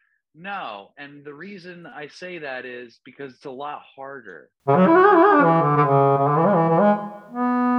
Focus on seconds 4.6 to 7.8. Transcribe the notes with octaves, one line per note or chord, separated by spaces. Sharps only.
C#3
F#3
E4
F#4
G#4
E4
G#4
D4
E3
D3
D3
C#3
C#3
D3
E3
G#3
E3
E3
G#3
B3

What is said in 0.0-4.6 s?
no, and the reason I say that is because it's a lot harder.